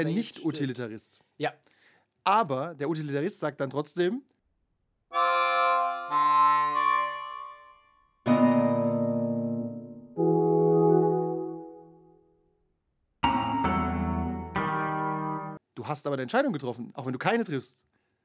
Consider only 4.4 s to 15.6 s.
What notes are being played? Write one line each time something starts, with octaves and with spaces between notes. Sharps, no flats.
C4 F4 D6
D3 C6
D5 C6 C#6
A#2 D3 A#3 B3 D#5 A#5
E3 F#4 G#4
A2 C4 C#4 A#5
E2 F#3 G3 A4 F#5
D#3 G3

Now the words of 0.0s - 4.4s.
Nicht-Utilitarist. Ja, Aber der Utilitarist sagt dann trotzdem,